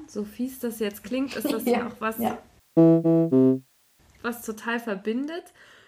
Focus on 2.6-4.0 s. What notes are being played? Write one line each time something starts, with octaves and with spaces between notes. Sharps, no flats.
E3
E3
C3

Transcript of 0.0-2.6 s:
So fies das jetzt klingt, ist das ja, ja auch was, ja.